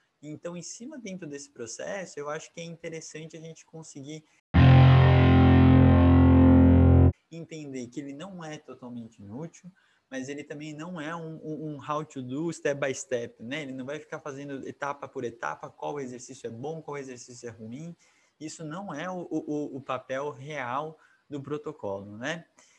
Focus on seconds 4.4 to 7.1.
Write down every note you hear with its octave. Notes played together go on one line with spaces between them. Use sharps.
F2 C3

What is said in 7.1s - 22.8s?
entender que ele não é totalmente inútil, mas ele também não é um, um, um, how to do step by step, né? Ele não vai ficar fazendo etapa por etapa qual exercício é bom, qual exercício é ruim. Isso não é o, o, o papel real do protocolo, né?